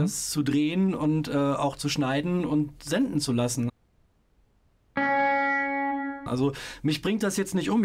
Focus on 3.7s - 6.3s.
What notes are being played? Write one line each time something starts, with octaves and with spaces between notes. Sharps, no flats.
C#4